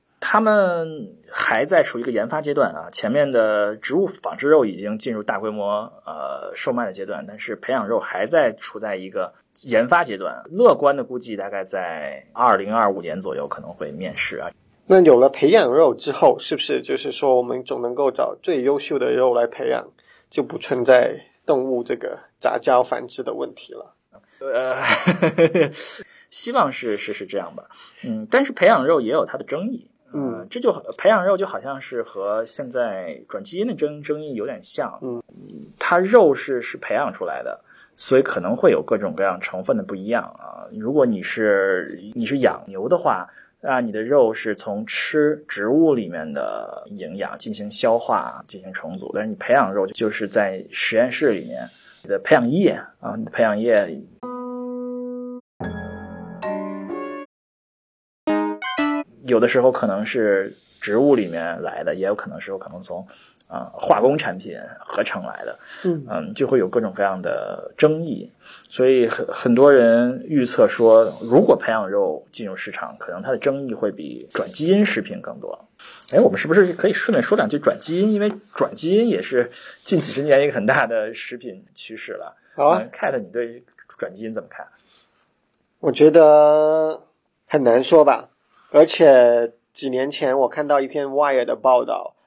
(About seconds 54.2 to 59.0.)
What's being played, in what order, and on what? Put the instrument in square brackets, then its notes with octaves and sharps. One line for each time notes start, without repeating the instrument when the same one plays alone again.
[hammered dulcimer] B3
[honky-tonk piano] F1 G#3 G#6
[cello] G3 D4 [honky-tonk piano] F#4 C6 [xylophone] D#5 A5
[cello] D4 C#5 [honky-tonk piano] F4 F#4 G#4
[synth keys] G#3 D#4
F#5 C6 G6
D4 E5 B5 D#7